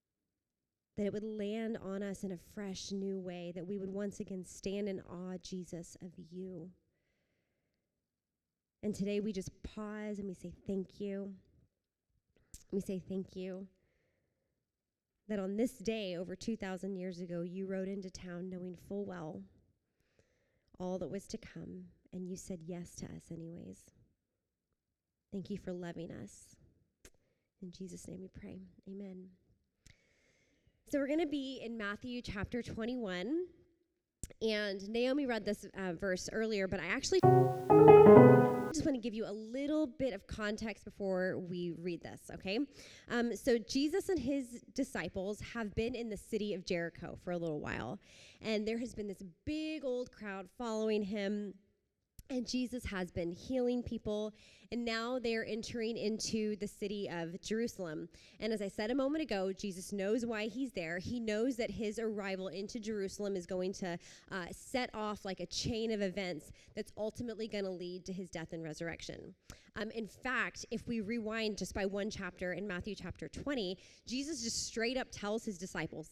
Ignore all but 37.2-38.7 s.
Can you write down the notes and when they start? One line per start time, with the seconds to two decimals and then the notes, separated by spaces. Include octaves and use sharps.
37.23 C3 F#4
37.70 D#3 G#4
37.79 A4
37.88 G#4
37.97 A4
38.06 G#3 G#4
38.15 C3 B3 B4